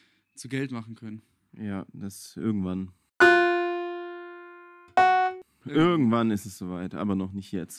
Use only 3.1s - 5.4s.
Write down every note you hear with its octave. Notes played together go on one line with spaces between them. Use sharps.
F4 F#6
F#4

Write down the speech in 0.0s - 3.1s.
zu Geld machen können. Ja, das irgendwann.